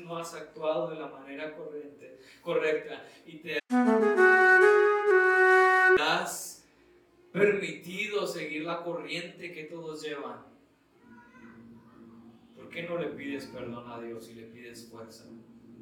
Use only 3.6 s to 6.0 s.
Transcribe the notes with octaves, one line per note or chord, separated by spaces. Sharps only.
B3
A3
G#4
F#4
G#4
G#4
F#4